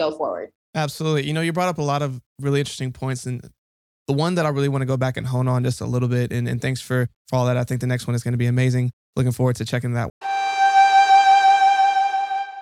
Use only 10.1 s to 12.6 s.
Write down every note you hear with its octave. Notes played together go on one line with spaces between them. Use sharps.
G5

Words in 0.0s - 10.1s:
go forward. Absolutely. You know you brought up a lot of really interesting points and the one that I really want to go back and hone on just a little bit, and, and thanks for, for all that. I think the next one is going to be amazing looking forward to checking that